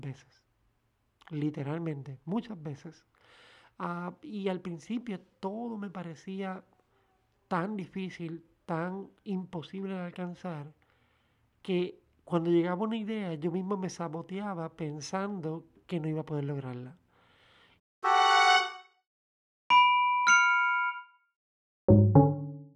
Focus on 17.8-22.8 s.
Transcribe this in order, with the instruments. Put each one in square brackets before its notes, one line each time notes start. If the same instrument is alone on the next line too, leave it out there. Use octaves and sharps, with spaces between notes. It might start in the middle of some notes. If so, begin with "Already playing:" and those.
[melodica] F#4 G4 A4 [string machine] F#5
[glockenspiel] B5 D7
F6 C#7 F7
[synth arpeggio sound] G#2 F#3
D3 C#4